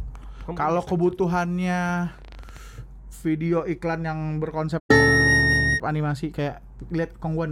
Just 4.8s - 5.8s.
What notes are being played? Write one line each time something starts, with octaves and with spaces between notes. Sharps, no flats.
D2 A#2 C#4 A4 A#6